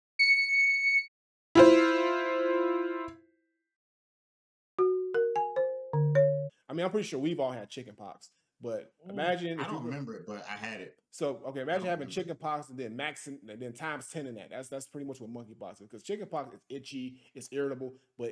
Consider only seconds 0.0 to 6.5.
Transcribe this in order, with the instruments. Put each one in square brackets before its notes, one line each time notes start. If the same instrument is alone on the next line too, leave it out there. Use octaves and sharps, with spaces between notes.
[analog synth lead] C#7
[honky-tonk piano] E4 F4 C5
[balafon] F#4
A#4
G#5
C5
D3
C#5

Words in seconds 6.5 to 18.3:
I mean, I'm pretty sure we've all had chicken pox, but imagine I if you don't remember it, but I had it. So okay, imagine having remember. chicken pox and then max and then times ten in that. That's that's pretty much what monkeypox is because chicken pox is itchy, it's irritable, but